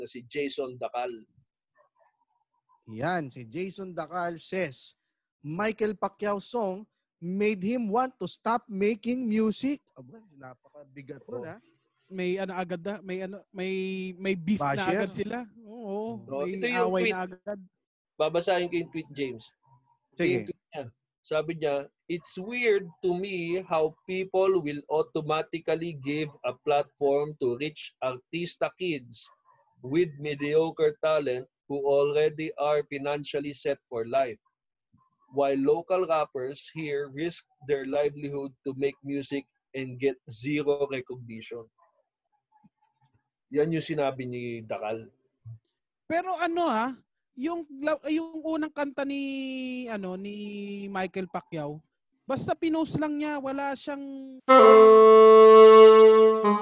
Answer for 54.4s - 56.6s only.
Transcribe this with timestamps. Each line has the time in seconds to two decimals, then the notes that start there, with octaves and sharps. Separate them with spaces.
54.49 C4
54.59 A3
56.44 G#3